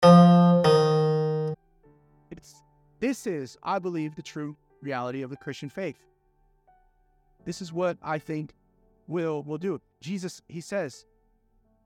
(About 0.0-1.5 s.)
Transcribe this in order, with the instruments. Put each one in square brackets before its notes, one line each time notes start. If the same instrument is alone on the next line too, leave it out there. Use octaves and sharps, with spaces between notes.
[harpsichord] F3
D#3